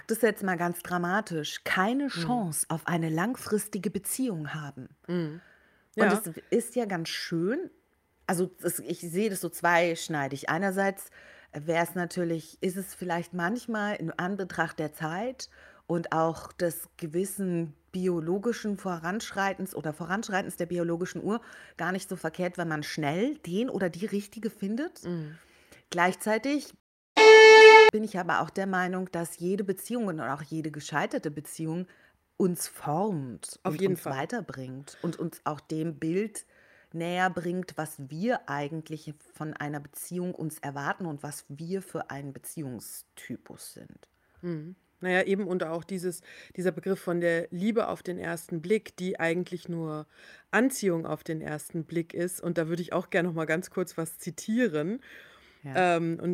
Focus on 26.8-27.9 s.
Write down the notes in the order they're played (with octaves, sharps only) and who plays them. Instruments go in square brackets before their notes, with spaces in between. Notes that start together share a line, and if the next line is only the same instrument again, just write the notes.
[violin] A4